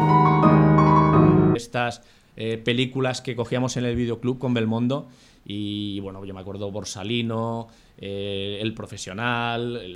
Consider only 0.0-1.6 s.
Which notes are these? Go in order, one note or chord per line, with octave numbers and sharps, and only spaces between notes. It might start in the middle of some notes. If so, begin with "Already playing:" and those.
Already playing: D#2 D#3 G#3 F#5 A#5
B5
C#6
D#2 D#3 G#3 D#6
C#6
B5
C#6
A#1 G#2 D#3 F#3 D#6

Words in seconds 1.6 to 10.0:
estas eh, películas que cogíamos en el videoclub con Belmondo Y bueno, yo me acuerdo Borsalino, eh, El Profesional,